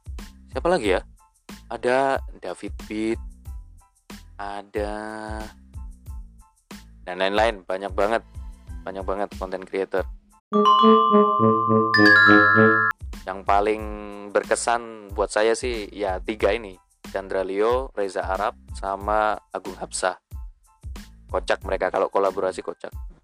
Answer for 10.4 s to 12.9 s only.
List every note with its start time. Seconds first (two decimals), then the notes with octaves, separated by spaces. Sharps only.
10.53 G#3 D6
10.65 C6
10.79 A3 D6
11.12 G#3
11.40 A2
11.69 A2
11.94 G#2 A6
12.06 G#6
12.16 F6
12.26 G#2 E6
12.56 A2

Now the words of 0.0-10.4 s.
Siapa lagi ya? Ada David Beat, ada dan lain-lain banyak banget banyak banget konten creator